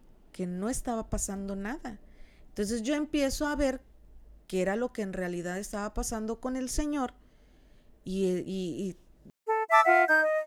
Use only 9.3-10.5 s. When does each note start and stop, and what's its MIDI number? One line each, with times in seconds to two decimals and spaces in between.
9.47 9.63 69
9.71 9.80 76
9.71 9.80 81
9.71 9.80 86
9.71 9.80 88
9.84 10.03 65
9.84 10.03 76
9.84 10.03 78
10.08 10.19 63
10.08 10.19 91
10.23 10.38 75